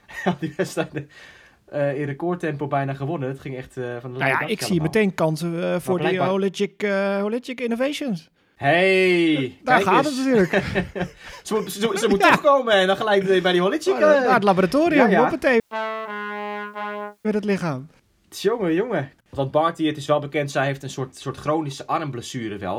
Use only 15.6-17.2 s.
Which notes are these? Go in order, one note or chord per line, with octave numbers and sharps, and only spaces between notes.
A3
G#3
G#3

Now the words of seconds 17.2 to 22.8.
met het lichaam. Jongen, jongen. Want Barty, het is wel bekend, zij heeft een soort, soort chronische armblessure wel.